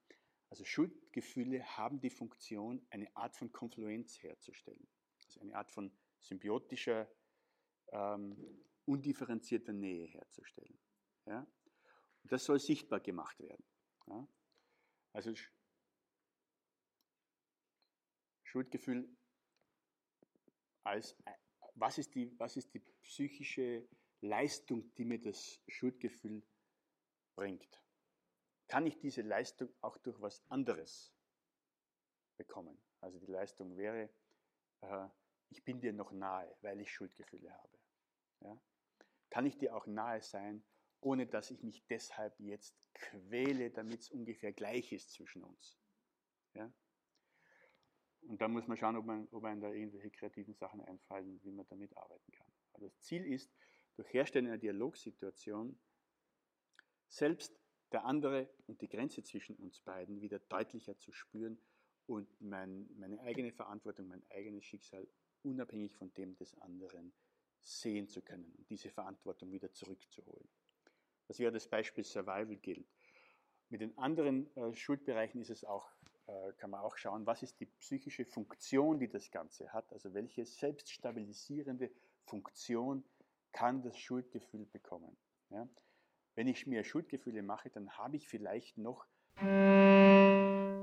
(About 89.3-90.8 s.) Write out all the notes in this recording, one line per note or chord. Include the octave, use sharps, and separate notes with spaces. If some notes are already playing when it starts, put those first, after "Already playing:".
G3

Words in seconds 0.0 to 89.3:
Also Schuldgefühle haben die Funktion, eine Art von Konfluenz herzustellen. Also eine Art von symbiotischer, ähm, undifferenzierter Nähe herzustellen. Ja? Das soll sichtbar gemacht werden. Ja? Also Schuldgefühl als, was ist, die, was ist die psychische Leistung, die mir das Schuldgefühl bringt? Kann ich diese Leistung auch durch was anderes bekommen? Also die Leistung wäre, äh, ich bin dir noch nahe, weil ich Schuldgefühle habe. Ja? Kann ich dir auch nahe sein, ohne dass ich mich deshalb jetzt quäle, damit es ungefähr gleich ist zwischen uns. Ja? Und da muss man schauen, ob, man, ob einem da irgendwelche kreativen Sachen einfallen, wie man damit arbeiten kann. Aber das Ziel ist, durch Herstellen einer Dialogsituation selbst der andere und die Grenze zwischen uns beiden wieder deutlicher zu spüren und mein, meine eigene Verantwortung, mein eigenes Schicksal unabhängig von dem des anderen sehen zu können und diese Verantwortung wieder zurückzuholen. Das wäre das Beispiel Survival Guild. Mit den anderen äh, Schuldbereichen ist es auch, äh, kann man auch schauen, was ist die psychische Funktion, die das Ganze hat. Also welche selbststabilisierende Funktion kann das Schuldgefühl bekommen. Ja? Wenn ich mir Schuldgefühle mache, dann habe ich vielleicht noch